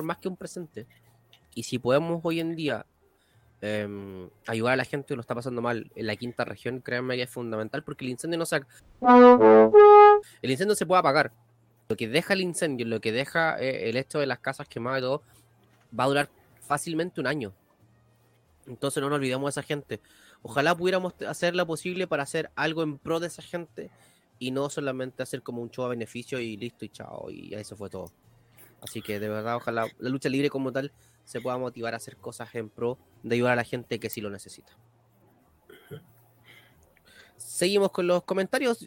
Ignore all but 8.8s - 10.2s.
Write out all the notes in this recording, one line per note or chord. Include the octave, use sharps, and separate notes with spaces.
B3
A2
G#4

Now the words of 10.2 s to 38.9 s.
el incendio se puede apagar. Lo que deja el incendio, lo que deja eh, el hecho de las casas quemadas y todo, va a durar fácilmente un año. Entonces no nos olvidemos de esa gente. Ojalá pudiéramos hacer lo posible para hacer algo en pro de esa gente y no solamente hacer como un show a beneficio y listo y chao y eso fue todo. Así que de verdad ojalá la lucha libre como tal se pueda motivar a hacer cosas en pro de ayudar a la gente que sí lo necesita. Seguimos con los comentarios.